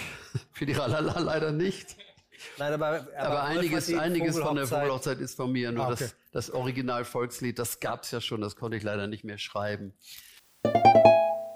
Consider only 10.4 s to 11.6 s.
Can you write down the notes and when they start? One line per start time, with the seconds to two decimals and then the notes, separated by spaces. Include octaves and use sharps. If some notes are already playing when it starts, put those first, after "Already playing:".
10.65 D5
10.75 F5
10.85 G5
10.95 E5
11.05 G#5